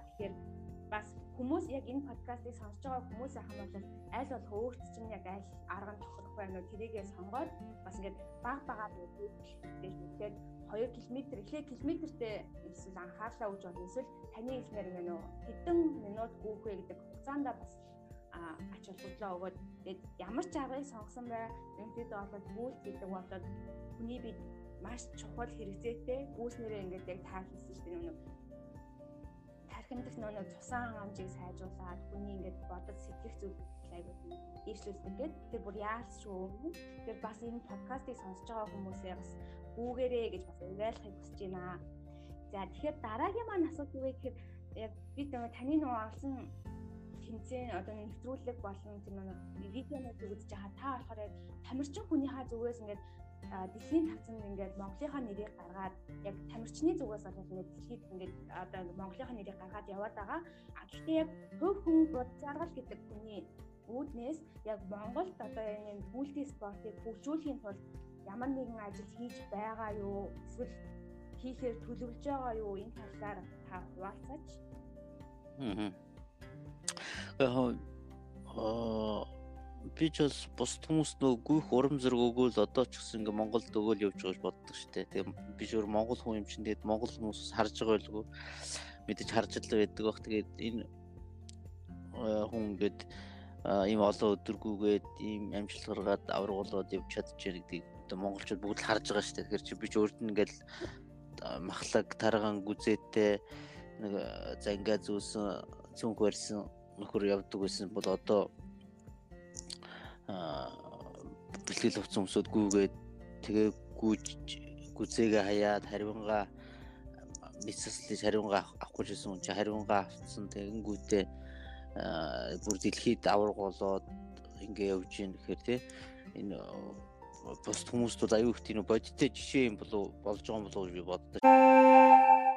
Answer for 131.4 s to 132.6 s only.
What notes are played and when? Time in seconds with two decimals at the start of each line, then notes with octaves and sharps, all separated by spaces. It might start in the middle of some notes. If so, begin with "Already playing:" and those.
131.44 C4 G5 A5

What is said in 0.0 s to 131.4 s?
Тэгэхээр бас хүмүүс яг энэ подкастыг сонсож байгаа хүмүүс ахын бол аль болох өөрт чинь яг аль арга нь тохирох байна уу тэрийгээ сонгоод бас ингээд баг багаар тэгээд 2 км эхлээ километртэй эсвэл анхаарлаа өгж болно эсвэл таны хэлснээр ингээ нөө хэдэн минут гүйх вэ гэдэг хугацаанд бас ач холбогдлоо өгөөд тэгээд ямар ч аргыг сонгосон бай ерөнхийдөө бол гүйт гэдэг болоод хүний бид маш чухал хэрэгцээтэй гүйснэрээ ингээд яг таа хийсэн шүү дээ. Нөгөө тархиндх нөө цусан хангамжийг сайжруулад хүний ингээд бодож сэтгэх зүйл айгуу дэвшлүүлдэг гэд тэр бүр яалс шүү. Тэр бас энэ подкастыг сонсож байгаа хүмүүсээ бас гүүгээрээ гэж бас уриалахыг хүсэж байна. За тэгэхээр дараагийн маань асуулт юу вэ гэхээр яг би таны нөгөө олсон тэмцээн одоо нэвтрүүлэг болон тэр нөгөө видеонууд үзэж байгаа та болохоор яг тамирчин хүнийхээ зүгээс ингээд дэлхийн тавцанд ингээд Монголынхаа нэрийг гаргаад яг тамирчны зүгээс бол ингээд дэлхийд ингээд одоо Монголынхаа нэрийг гаргаад яваад байгаа. Гэхдээ яг хөв хүн бод заргал гэдэг хүний үүднээс яг Монголд одоо энэ мульти спортыг хөгжүүлэхийн тулд ямар нэгэн ажил хийж байгаа юу? Эсвэл хийхээр төлөвлөж байгаа юу? Энэ талаар та хуваалцаач. Аа. Аа би ч бас бус хүмүүс нөө гүйх урам зэрэг өгөөл одоо ч гэсэн ингээ Монголд өгөөл явж байгаа боддог штэ. Тэгээ би ч өөр Монгол хүн юм чинь тэгээд Монгол хүмүүс харж байгаа байлгүй мэдээж харж л байдаг бах. Тэгээд энэ хүн ингээд ийм олон өдөргүйгээд ийм амжилт гаргаад аврагуулаад явж чадчихэ гэдгийг одоо монголчууд бүгд л харж байгаа штэ. Тэгэхээр чи би ч өөрт нь ингээл махлаг тарган гүзээтэй нэг зангаа зүүсэн цүнх барьсан нөхөр явдаг байсан бол одоо бэлтгэл хувцсан хүмүүсд гүүгээд тэгээ гүүж гүзээгээ хаяад хариунгаа мэдсэслэж хариунгаа авахгүй гэсэн хүн чи хариунгаа авцсан тэгэнгүүтээ бүр дэлхийд авраг болоод ингээ явж гин гэхээр тий энэ бус хүмүүстүүд аюу их тийм бодиттой жишээ юм болов болж байгаа юм болов би боддоо